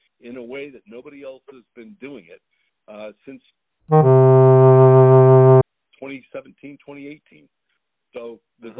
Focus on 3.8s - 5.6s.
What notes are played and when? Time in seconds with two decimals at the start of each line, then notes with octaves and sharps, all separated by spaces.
3.91 D#3
4.02 C3